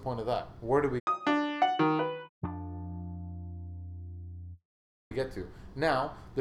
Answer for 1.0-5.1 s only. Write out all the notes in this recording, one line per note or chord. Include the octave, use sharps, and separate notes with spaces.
D#6
D4
F#5
D#3
B4
F2 F3 D4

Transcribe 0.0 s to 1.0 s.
point of that? Where do we